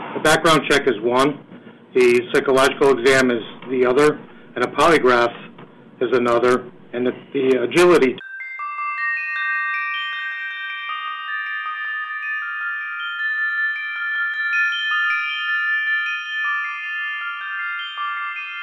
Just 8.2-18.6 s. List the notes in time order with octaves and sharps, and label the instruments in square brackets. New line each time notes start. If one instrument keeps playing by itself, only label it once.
[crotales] G6
C7
D6
D6
A#6
D#7
G6
G6
D7
G7
G6
G6
G6
D7
D#6
D#6
A6
D7
D#6
D#6
A6
D#7
F6
F6
D7
G7
A6
A6
A6
D7
F6
F6
A6
D#7
G7
D#6
D7
G7
A6
A6
A6
D#7
G7
D6
C7
F7
F6
F6
G6
C7
G7
D6
C7
D#7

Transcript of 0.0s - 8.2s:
the background check is one, the psychological exam is the other, and a polygraph is another, and the, the agility